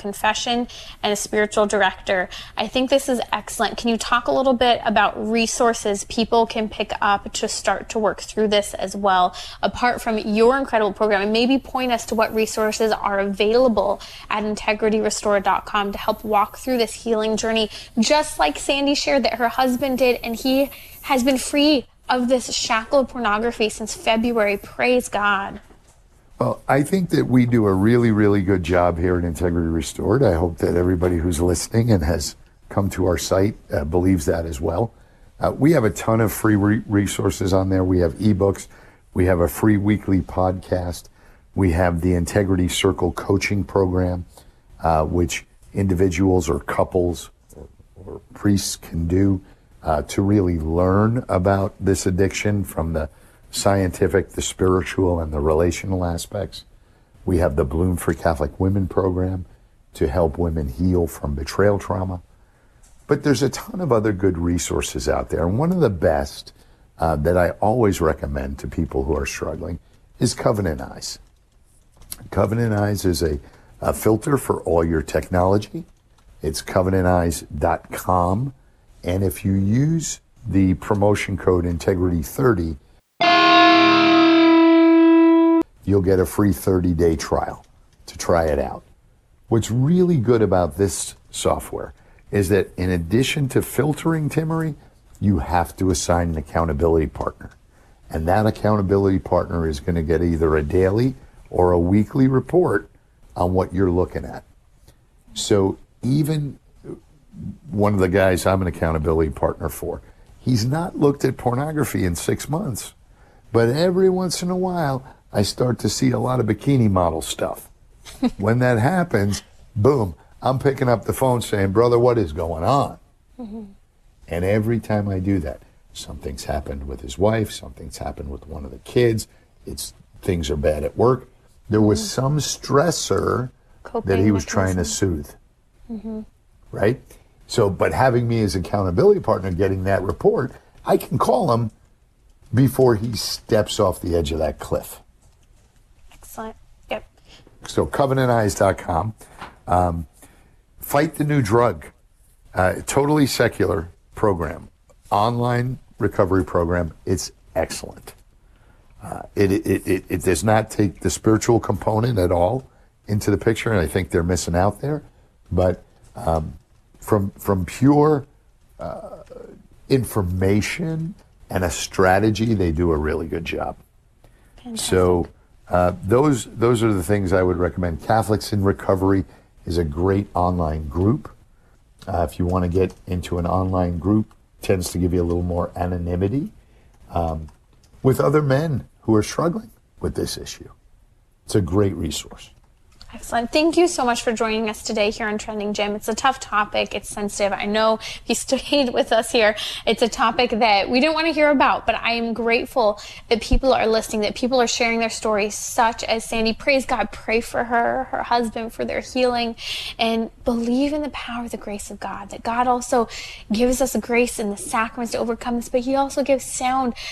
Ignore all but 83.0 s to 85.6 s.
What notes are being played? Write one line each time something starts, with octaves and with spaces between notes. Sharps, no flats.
E4 F5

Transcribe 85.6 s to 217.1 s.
you'll get a free 30 day trial to try it out. What's really good about this software is that in addition to filtering Timmerie, you have to assign an accountability partner. And that accountability partner is going to get either a daily or a weekly report on what you're looking at. So even one of the guys I'm an accountability partner for, he's not looked at pornography in six months. But every once in a while, I start to see a lot of bikini model stuff. when that happens, boom, I'm picking up the phone saying, Brother, what is going on? Mm-hmm. And every time I do that, something's happened with his wife, something's happened with one of the kids, it's things are bad at work. There was mm-hmm. some stressor Coping that he was trying to soothe. Mm-hmm. Right? So, but having me as accountability partner getting that report, I can call him before he steps off the edge of that cliff. Excellent. Yep. So covenanteyes.com. Um, Fight the New Drug. Uh, totally secular program. Online recovery program. It's excellent. Uh, it, it, it, it, does not take the spiritual component at all into the picture, and I think they're missing out there. But um, from, from pure uh, information and a strategy, they do a really good job. Fantastic. So uh, those those are the things I would recommend. Catholics in Recovery is a great online group. Uh, if you want to get into an online group, tends to give you a little more anonymity um, with other men who are struggling with this issue. It's a great resource. Excellent. Thank you so much for joining us today here on Trending Jim. It's a tough topic. It's sensitive. I know if you stayed with us here, it's a topic that we didn't want to hear about, but I am grateful that people are listening, that people are sharing their stories, such as Sandy. Praise God. Pray for her, her husband, for their healing, and believe in the power of the grace of God, that God also gives us grace in the sacraments to overcome this, but He also gives sound